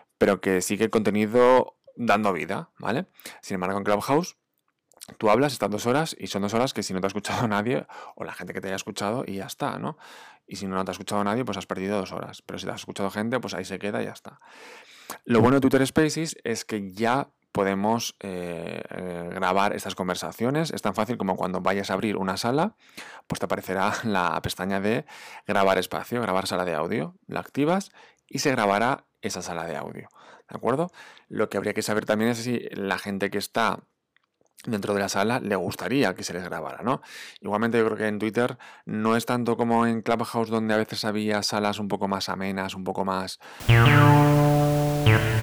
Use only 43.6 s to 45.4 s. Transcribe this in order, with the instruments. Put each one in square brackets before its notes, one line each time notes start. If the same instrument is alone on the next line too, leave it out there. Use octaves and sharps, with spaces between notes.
[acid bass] A#2
D3
A2